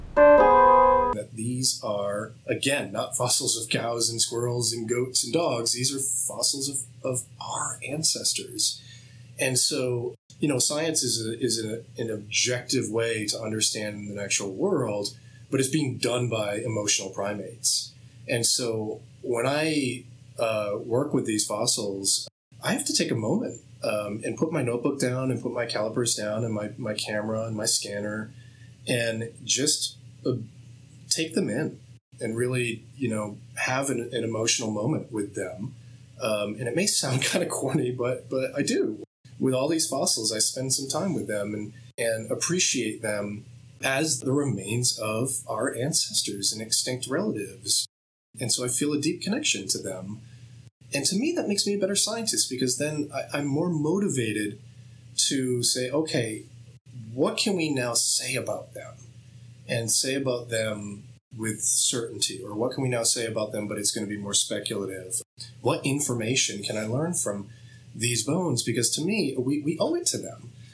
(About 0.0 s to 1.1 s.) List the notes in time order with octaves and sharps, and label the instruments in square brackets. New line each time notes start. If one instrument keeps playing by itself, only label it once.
[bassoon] D4 [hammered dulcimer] C5
[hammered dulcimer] B3 G#4 [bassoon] C5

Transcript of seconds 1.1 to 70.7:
that these are again not fossils of cows and squirrels and goats and dogs. These are fossils of, of our ancestors. And so you know science is, a, is a, an objective way to understand the natural world but it's being done by emotional primates. And so when i uh, work with these fossils, I have to take a moment um, and put my notebook down and put my calipers down and my, my camera and my scanner and just uh, take them in and really, you know, have an, an emotional moment with them. Um, and it may sound kind of corny, but but I do. With all these fossils, I spend some time with them and and appreciate them as the remains of our ancestors and extinct relatives. And so I feel a deep connection to them. And to me, that makes me a better scientist because then I, am more motivated to say, okay, what can we now say about them? And say about them with certainty? Or what can we now say about them, but it's going to be more speculative? What information can I learn from these bones? Because to me, we, we owe it to them.